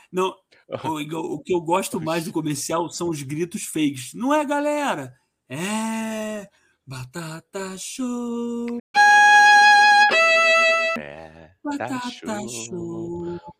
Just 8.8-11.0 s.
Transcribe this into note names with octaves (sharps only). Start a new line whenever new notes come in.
G#5
E5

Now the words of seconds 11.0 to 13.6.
É. Batata tá show.